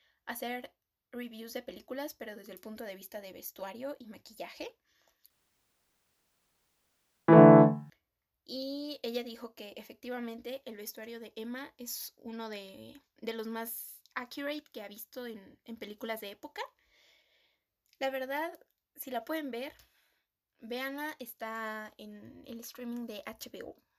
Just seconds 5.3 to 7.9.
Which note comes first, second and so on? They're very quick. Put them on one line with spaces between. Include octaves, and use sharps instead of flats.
E3 A3 D3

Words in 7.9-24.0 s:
Y ella dijo que efectivamente el vestuario de Emma es uno de, los más accurate que ha visto en, películas de época. La verdad, si la pueden ver, véanla, está en el streaming de HBO.